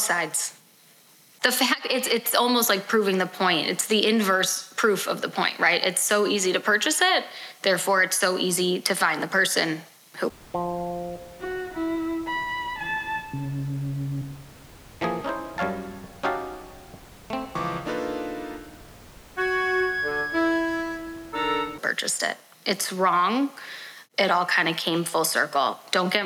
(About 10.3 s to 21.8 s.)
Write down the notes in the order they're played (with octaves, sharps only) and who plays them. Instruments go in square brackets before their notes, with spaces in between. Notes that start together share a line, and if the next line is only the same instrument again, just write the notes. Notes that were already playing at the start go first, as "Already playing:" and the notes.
[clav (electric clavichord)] F3
[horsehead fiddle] F#4
E4
B5
A5
[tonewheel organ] C#3
[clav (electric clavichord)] E3 F3 A#3 G#4
C#4 D#4 E4 C5
F#2 G3 C#5 F5 A5
C#4 D#4 F#4 G4 F5 A5
A3 C4
[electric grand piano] C#2 E3 F3 C#6 D6
A#3 D4 D#4 F4 A4 B4
[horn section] F#4 [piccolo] G#6
[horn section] D3
E4
[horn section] D#3 D4 A4 [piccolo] A#5